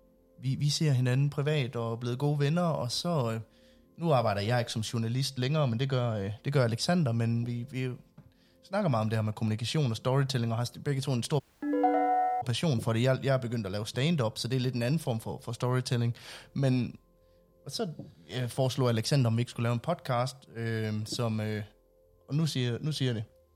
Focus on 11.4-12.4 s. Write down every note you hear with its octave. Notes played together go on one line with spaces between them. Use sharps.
D4
B4
F#5
E5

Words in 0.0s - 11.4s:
vi, vi ser hinanden privat og er blevet gode venner, og så... Øh, nu arbejder jeg ikke som journalist længere, men det gør, øh, det gør Alexander, men vi, vi snakker meget om det her med kommunikation og storytelling, og har begge to en stor